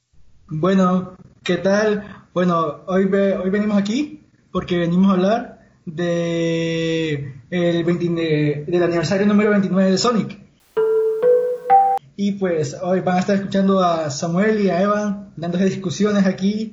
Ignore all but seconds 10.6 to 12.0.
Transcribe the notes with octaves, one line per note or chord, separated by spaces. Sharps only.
A4
B4
G5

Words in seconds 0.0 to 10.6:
Bueno, ¿qué tal? Bueno, hoy, ve- hoy venimos aquí porque venimos a hablar de el 20 de- del aniversario número 29 de Sonic.